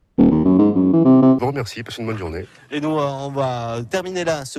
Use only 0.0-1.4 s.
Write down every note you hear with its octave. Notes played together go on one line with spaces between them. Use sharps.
D#1
D#2
F#2
G#2
F#2
E3
C3
C3